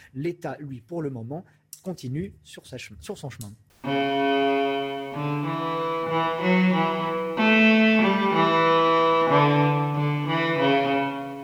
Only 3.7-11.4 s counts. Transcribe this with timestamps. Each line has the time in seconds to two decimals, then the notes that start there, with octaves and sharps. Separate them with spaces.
3.84 C#3
5.13 D3
5.45 E3
6.09 E3
6.41 F#3
6.73 E3
7.37 A3
8.02 G3
8.34 E3
9.31 D3
9.95 D3
10.27 E3
10.59 C#3